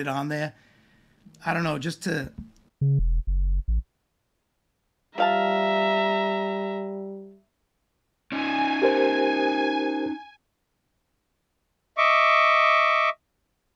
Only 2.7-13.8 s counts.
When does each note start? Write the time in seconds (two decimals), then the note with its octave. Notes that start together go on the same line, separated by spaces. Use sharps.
2.81 C#3
2.99 E1
3.27 F#1
3.68 A1
5.18 F3 G3 E5 F5 A5 A#5
8.32 C#4 D#4 G#5
8.82 G4 A#4 C5
11.97 D#5 E5 C#6 D6